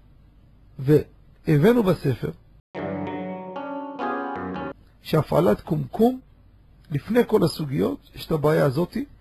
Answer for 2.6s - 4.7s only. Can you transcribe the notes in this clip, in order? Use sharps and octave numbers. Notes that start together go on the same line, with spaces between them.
G2 D3 E3 F#3
F#3
C#4 D4
B3 C#4 F4 G4 G#4
F#2
D#2 C#4